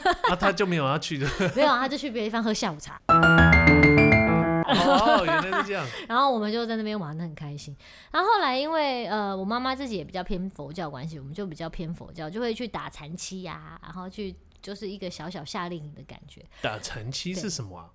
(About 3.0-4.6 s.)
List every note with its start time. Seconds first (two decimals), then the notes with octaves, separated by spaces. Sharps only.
3.09 E3 E6
3.23 E3 F6
3.38 E2 G#6
3.52 E2 C7
3.67 D3 C7
3.83 D3 C7
3.97 A2 D7
4.12 A2 C7
4.27 E3
4.42 E3